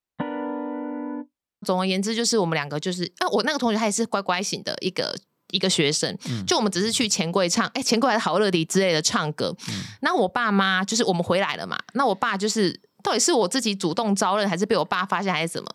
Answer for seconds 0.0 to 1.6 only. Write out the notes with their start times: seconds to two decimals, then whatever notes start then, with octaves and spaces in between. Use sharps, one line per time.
0.20 B3 D4 A#4 B4